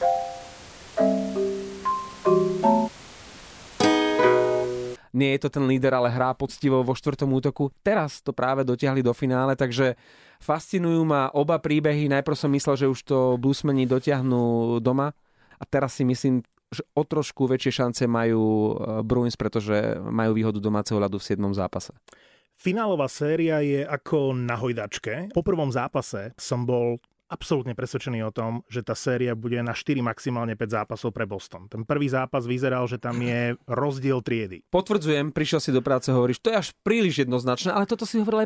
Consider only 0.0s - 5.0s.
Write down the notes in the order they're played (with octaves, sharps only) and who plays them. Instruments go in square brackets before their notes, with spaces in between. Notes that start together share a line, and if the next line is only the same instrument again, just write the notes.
[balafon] C5 F5 G5
G3 C4 A4 D#5 E5
G4 D#5
C6
E3 G3 F#4 G4 D#5 C6
A3 B3 C#5 A5 A#5
[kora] B3 [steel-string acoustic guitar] D#4 G#4
[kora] B2 B4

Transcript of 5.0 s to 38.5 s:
nie je to ten líder, ale hrá poctivo vo štvrtom útoku. Teraz to práve dotiahli do finále, takže fascinujú ma oba príbehy. Najprv som myslel, že už to bluesmeni dotiahnu doma a teraz si myslím, o trošku väčšie šance majú e, Bruins, pretože majú výhodu domáceho ľadu v 7. zápase. Finálová séria je ako na hojdačke. Po prvom zápase som bol absolútne presvedčený o tom, že tá séria bude na 4, maximálne 5 zápasov pre Boston. Ten prvý zápas vyzeral, že tam je rozdiel triedy. Potvrdzujem, prišiel si do práce, hovoríš, to je až príliš jednoznačné, ale toto si hovoril